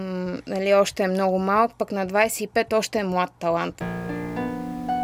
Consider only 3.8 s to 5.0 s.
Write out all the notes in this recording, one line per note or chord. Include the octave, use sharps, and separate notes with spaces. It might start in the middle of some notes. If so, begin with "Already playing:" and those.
A#1
D4
B3
F#5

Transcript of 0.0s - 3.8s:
нали, още е много малък, пък на 25 още е млад талант.